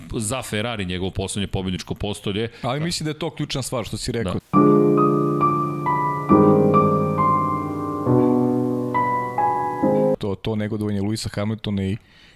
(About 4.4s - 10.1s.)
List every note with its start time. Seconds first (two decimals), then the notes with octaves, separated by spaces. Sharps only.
4.53 D3 F3 G#3 D6
4.97 D#6
5.41 D6
5.86 B5
6.29 G2 D#3 G#3 C4 D#4 D6
6.74 D6
7.18 C6
8.06 B2 B3 D4
8.94 B5
9.38 G#5
9.82 D#3 G#3 C4 D#4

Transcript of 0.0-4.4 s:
za Ferrari njegovo poslednje pobedničko postolje. Ali mislim da je to ključna stvar što si rekao, da.